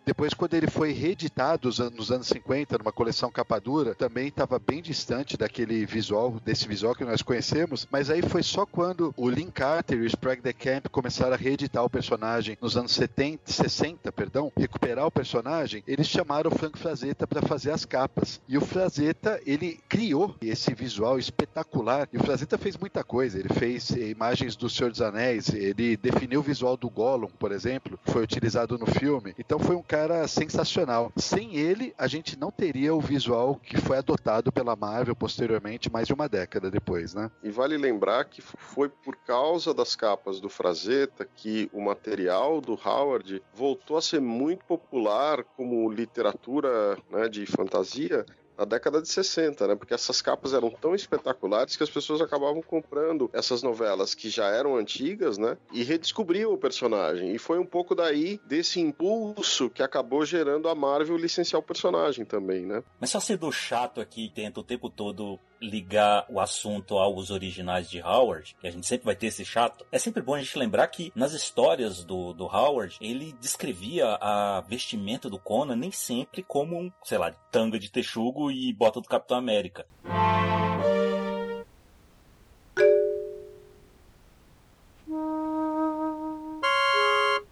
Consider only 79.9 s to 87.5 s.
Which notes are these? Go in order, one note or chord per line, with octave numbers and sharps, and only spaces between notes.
G2 F3 A3
G3 A#4 D5
A#4
F#4 G#4 D5
D#4
C#5 C6 F6
G#4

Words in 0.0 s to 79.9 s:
Depois, quando ele foi reeditado nos anos 50, numa coleção capa dura, também também estava bem distante daquele visual, desse visual que nós conhecemos, mas aí foi só quando o Link Carter e o Sprague the Camp começaram a reeditar o personagem nos anos 70, 60, perdão, recuperar o personagem, eles chamaram o Frank Frazetta para fazer as capas. E o Frazetta, ele criou esse visual espetacular. E o Frazetta fez muita coisa, ele fez imagens do Senhor dos Anéis, ele definiu o visual do Gollum, por exemplo, que foi utilizado no filme. Então foi um cara sensacional. Sem ele, a gente não teria o visual que foi adotado adotado pela Marvel posteriormente, mais de uma década depois, né? E vale lembrar que foi por causa das capas do Frazetta que o material do Howard voltou a ser muito popular como literatura né, de fantasia na década de 60, né? Porque essas capas eram tão espetaculares que as pessoas acabavam comprando essas novelas que já eram antigas, né? E redescobriam o personagem. E foi um pouco daí desse impulso que acabou gerando a Marvel licenciar o personagem também, né? Mas só sendo chato aqui, tenta o tempo todo ligar o assunto aos originais de Howard, que a gente sempre vai ter esse chato, é sempre bom a gente lembrar que nas histórias do, do Howard, ele descrevia a vestimenta do Conan nem sempre como um, sei lá, tanga de texugo e bota do Capitão América.